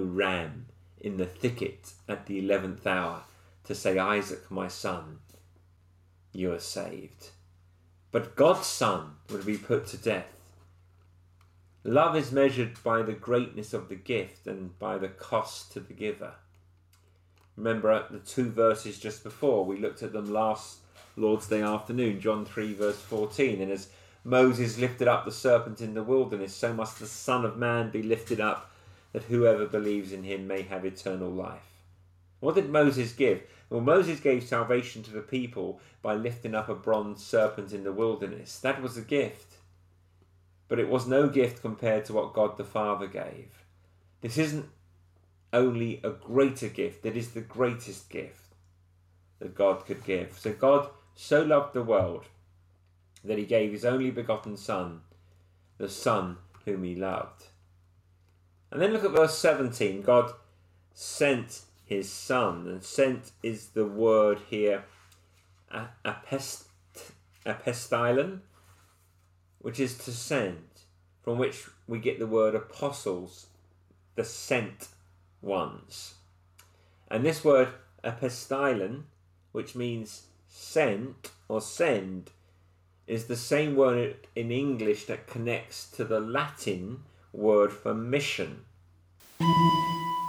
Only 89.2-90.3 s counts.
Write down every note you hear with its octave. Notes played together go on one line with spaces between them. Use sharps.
E3 B5
E3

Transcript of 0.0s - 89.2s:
ram in the thicket at the eleventh hour to say, Isaac, my son, you are saved. But God's son would be put to death. Love is measured by the greatness of the gift and by the cost to the giver. Remember the two verses just before, we looked at them last Lord's Day afternoon, John 3, verse 14. And as Moses lifted up the serpent in the wilderness, so must the Son of Man be lifted up, that whoever believes in him may have eternal life. What did Moses give? Well, Moses gave salvation to the people by lifting up a bronze serpent in the wilderness. That was a gift. But it was no gift compared to what God the Father gave. This isn't only a greater gift. It is the greatest gift that God could give. So God so loved the world that he gave his only begotten Son, the Son whom he loved. And then look at verse 17. God sent his Son, and sent is the word here, apest, apestilon, which is to send. from which we get the word apostles, the sent ones. And this word apostolon, which means sent or send, is the same word in English that connects to the Latin word for mission,